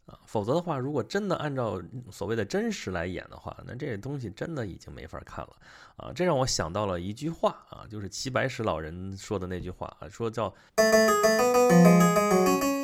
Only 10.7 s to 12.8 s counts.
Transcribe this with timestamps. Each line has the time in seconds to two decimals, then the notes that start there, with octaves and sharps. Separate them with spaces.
10.78 A3
10.93 A3
11.08 G#4
11.24 A3
11.39 B3
11.54 B3
11.70 F3
11.85 G#3
12.00 G#4
12.16 G#3
12.31 F#3
12.46 C#4
12.61 C#4